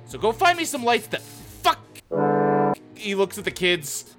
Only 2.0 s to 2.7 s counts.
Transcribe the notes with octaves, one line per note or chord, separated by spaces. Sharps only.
E2 D3 G3 D4